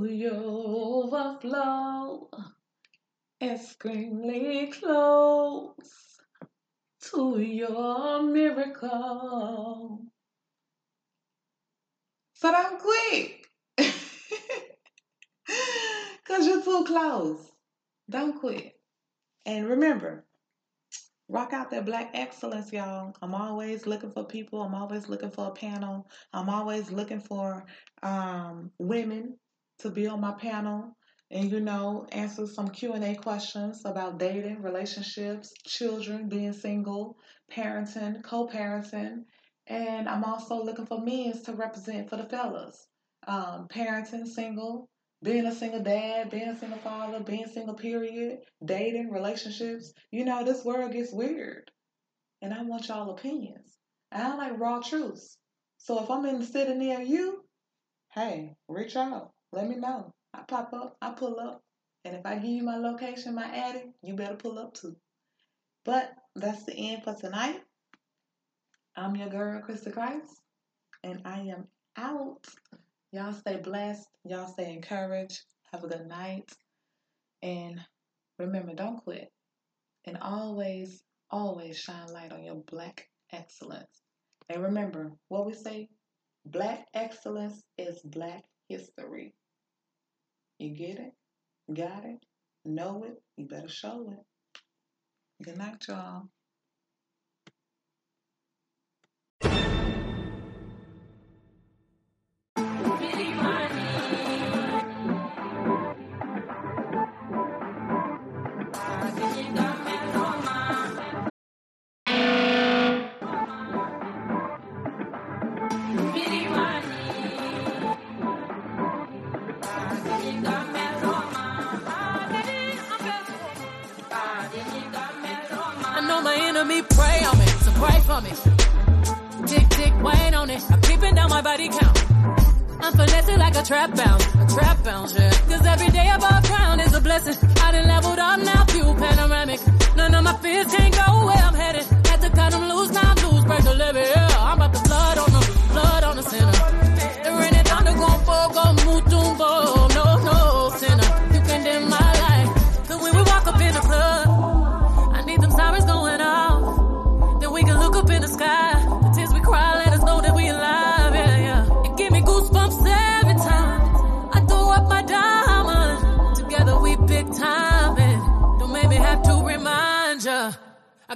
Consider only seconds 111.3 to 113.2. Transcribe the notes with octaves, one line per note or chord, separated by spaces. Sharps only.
A3 B3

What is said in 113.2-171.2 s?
Me. Tick, tick, wait on it. I'm keeping down my body count. I'm finessing like a trap bounce, a trap bounce, yeah. Cause every day above ground is a blessing. I done leveled up now, view panoramic. None of my fears can't go where I'm headed. Had to cut them loose, now lose, break the levee, yeah. I'm about to flood on the, flood on the center. The rain and thunder gon' fall, gon' move, no, no,